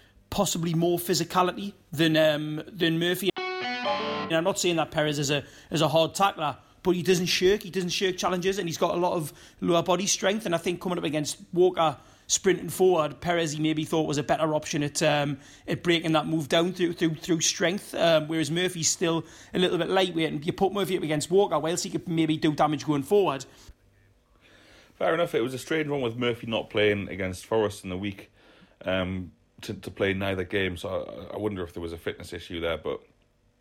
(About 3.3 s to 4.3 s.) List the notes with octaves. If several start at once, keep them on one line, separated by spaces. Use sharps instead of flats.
F#4
B3 F#5
G2 D5 G#5 C6
A3